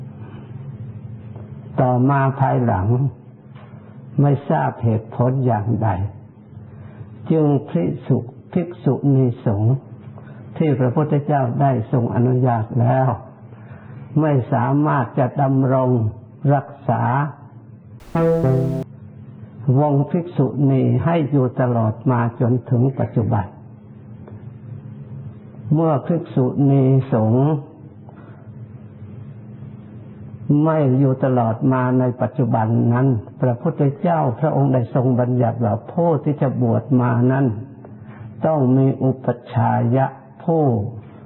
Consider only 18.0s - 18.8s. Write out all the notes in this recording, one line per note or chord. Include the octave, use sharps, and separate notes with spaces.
E3
C3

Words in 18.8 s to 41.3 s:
วงภิกษุณีให้อยู่ตลอดมาจนถึงปัจจุบันเมื่อภิกษุณีสงฆ์ไม่อยู่ตลอดมาในปัจจุบันนั้นพระพุทธเจ้าพระองค์ได้ทรงบัญญัติว่าผู้ที่จะบวชมานั้นต้องมีอุปชายะผู้